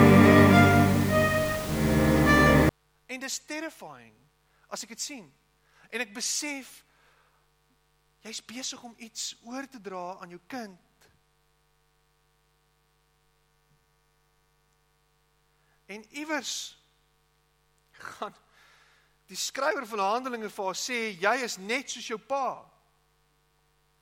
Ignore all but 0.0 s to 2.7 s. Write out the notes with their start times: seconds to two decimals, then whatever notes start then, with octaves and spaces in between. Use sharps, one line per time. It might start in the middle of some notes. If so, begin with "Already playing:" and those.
Already playing: G2 D3 G3 A#3
0.23 D#5
0.52 F5
1.10 D#5
1.68 D2 C3 D#3
2.26 D5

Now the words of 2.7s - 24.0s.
en dis terrifying as ek dit sien en ek besef jy's besig om iets oor te dra aan jou kind en iewers gaan die skrywer van Handelinge vir haar sê jy is net soos jou pa